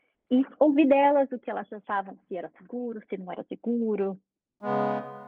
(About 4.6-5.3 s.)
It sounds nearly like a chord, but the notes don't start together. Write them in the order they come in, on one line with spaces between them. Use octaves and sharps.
G#3 B3 C#3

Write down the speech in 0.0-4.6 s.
E ouvir delas o que elas achavam se era seguro, se não era seguro.